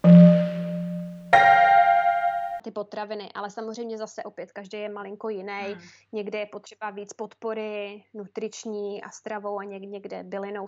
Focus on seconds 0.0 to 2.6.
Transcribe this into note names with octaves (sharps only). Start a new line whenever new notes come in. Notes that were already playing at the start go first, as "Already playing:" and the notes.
F3
F5 G5 A#6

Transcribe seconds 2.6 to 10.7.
ty potraviny, ale samozřejmě zase opět každý je malinko jiný. Hmm. Někde je potřeba víc podpory nutriční a stravou a někde bylinou